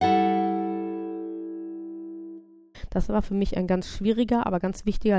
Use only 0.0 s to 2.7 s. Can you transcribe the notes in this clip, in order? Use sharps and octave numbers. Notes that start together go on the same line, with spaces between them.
G3 E4 A4 F#5